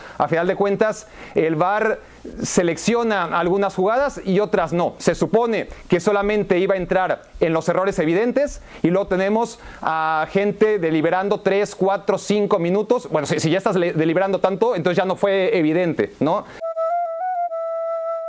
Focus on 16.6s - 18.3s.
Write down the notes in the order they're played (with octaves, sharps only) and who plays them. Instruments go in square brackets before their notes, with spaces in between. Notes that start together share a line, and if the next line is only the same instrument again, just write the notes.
[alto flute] E5
E5
F5
E5
F#5
F5
E5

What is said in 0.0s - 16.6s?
A final de cuentas, el VAR selecciona algunas jugadas y otras no. Se supone que solamente iba a entrar en los errores evidentes y luego tenemos a gente deliberando 3, 4, 5 minutos. Bueno, si, ya estás deliberando tanto, entonces ya no fue evidente, ¿no?